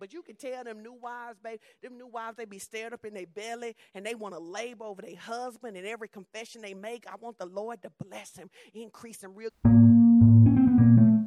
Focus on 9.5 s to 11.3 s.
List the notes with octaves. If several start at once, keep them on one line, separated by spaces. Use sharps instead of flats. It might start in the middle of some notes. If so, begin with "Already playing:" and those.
A2 A#3
A2
C#4
C4
B3
A#2 A#3
A3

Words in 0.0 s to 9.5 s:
But you can tell them new wives, baby, them new wives, they be stared up in their belly and they want to labor over their husband. And every confession they make, I want the Lord to bless him, increase him real